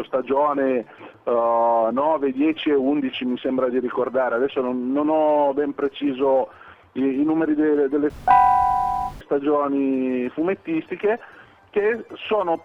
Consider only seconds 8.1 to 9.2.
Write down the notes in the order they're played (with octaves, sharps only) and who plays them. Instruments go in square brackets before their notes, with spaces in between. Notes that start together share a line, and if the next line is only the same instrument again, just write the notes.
[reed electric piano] F#5 G5 B5